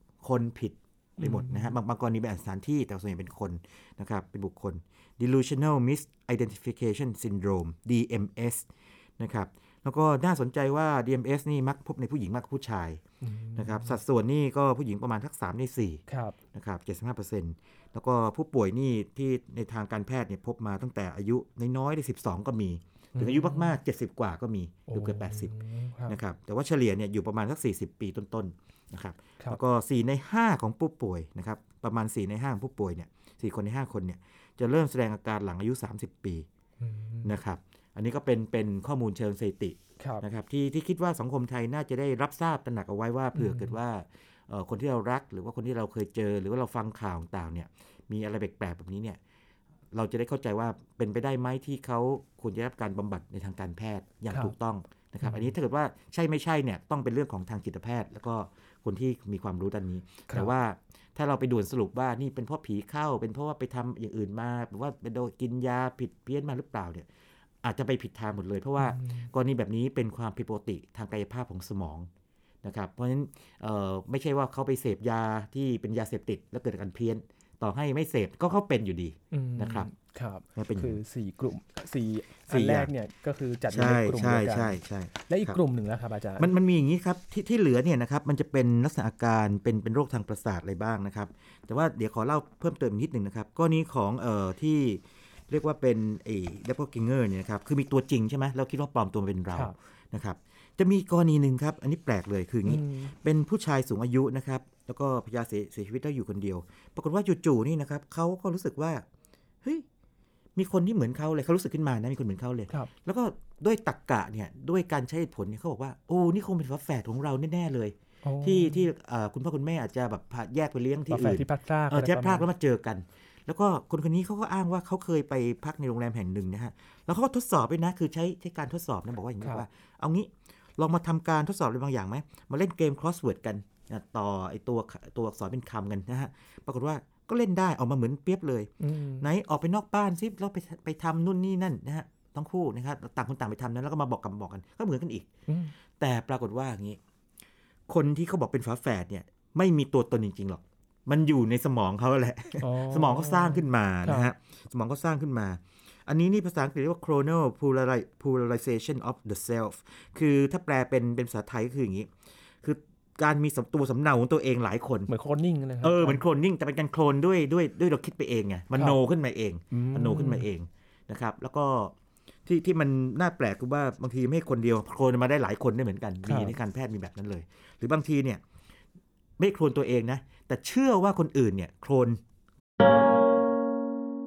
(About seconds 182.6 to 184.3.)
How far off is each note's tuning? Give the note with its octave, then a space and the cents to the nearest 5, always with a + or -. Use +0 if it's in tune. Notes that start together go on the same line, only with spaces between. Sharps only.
A#3 +0 C#4 +0